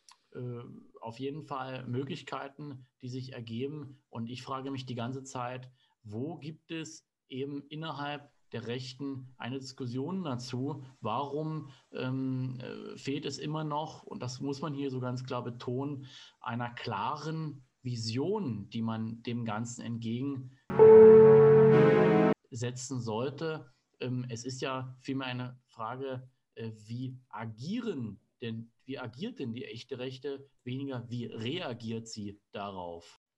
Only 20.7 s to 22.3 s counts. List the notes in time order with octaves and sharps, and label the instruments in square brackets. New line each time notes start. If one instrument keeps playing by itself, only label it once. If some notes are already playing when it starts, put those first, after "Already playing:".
Already playing: [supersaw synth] C#3 F#3 A3
[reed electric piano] A4
[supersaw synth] E3 G#3 C4 D#4 F#4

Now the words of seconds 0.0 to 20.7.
äh, auf jeden Fall Möglichkeiten, die sich ergeben. Und ich frage mich die ganze Zeit, wo gibt es eben innerhalb der Rechten eine Diskussion dazu, warum ähm, äh, fehlt es immer noch, und das muss man hier so ganz klar betonen, einer klaren Vision, die man dem Ganzen entgegen